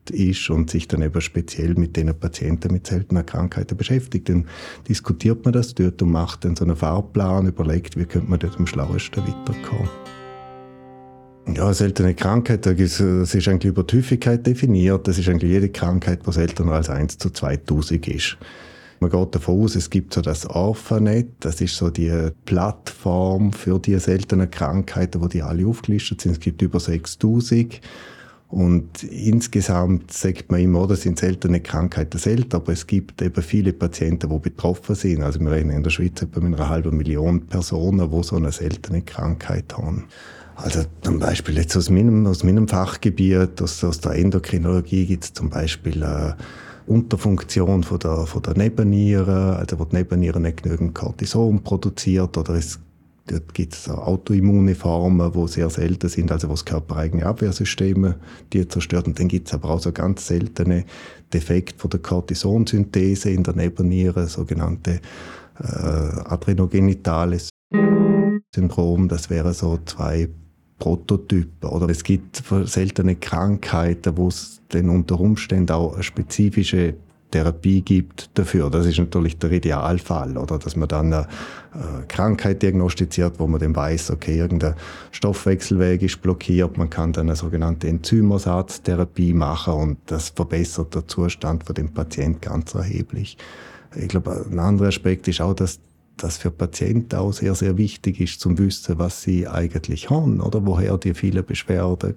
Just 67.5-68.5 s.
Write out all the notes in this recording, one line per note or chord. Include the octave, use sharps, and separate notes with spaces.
E3 G3 G#3